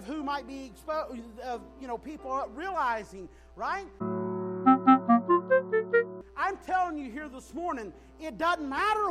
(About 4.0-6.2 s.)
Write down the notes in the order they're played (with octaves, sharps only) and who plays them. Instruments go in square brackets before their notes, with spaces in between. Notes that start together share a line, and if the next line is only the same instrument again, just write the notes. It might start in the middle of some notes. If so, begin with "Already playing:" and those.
Already playing: [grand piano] A2 F#3
[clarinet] C4
C4
A#3
F4
C5
A4
A#4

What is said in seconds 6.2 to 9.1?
I'm telling you here this morning, it doesn't matter